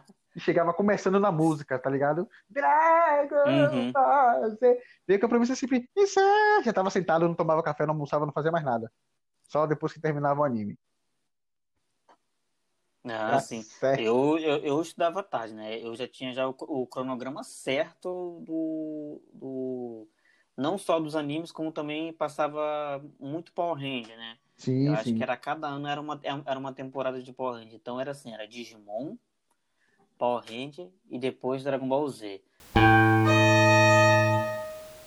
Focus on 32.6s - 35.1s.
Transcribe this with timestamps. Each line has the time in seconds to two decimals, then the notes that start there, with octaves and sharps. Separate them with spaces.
32.76 A2 G5
33.26 D#5 A5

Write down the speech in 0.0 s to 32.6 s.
E chegava começando na música, tá ligado? Dragon Uhum. Ball Z. Veio que a premissa sempre, isso é. Já tava sentado, não tomava café, não almoçava, não fazia mais nada. Só depois que terminava o anime. Ah, Tá sim. Eu, eu, eu estudava tarde, né? Eu já tinha já o, o cronograma certo do, do. Não só dos animes, como também passava muito Power Ranger, né? Sim, Eu acho sim. que era cada ano era uma, era uma temporada de Power Ranger. Então era assim, era Digimon, Power Ranger e depois Dragon Ball Z.